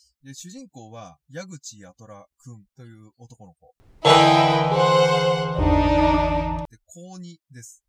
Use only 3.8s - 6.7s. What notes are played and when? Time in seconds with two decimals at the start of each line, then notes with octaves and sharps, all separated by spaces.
4.05 D3 E3 E4 A#4 B4 D#5 G5
4.71 G#4 C5 F#5
5.58 G#1 E2 D4 D#4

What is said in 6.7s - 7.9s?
で、高2です。